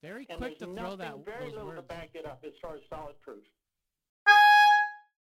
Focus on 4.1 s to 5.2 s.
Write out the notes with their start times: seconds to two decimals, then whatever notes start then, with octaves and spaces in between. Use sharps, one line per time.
4.28 G#5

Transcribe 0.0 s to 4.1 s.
Very and quick to throw that- very little to back it up as far as solid proof.